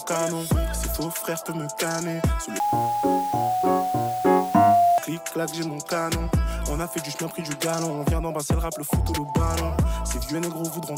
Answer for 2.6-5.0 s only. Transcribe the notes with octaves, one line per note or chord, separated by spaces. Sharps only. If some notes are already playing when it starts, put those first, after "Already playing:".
Already playing: G#5
A#2
F#3 C#4 G#4 C#5
A#2 F#5
F#3 C#4 G#4 C#5
A#2
F#3 C#4 G#4 C#5
G#2 F5